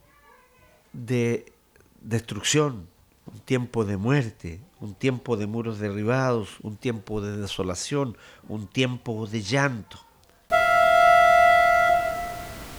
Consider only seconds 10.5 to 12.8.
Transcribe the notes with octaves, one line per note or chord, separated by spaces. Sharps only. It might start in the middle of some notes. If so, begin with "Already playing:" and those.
E5 F5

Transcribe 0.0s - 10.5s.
de destrucción, tiempo de muerte, un tiempo de muros derribados, un tiempo de desolación, un tiempo de llanto.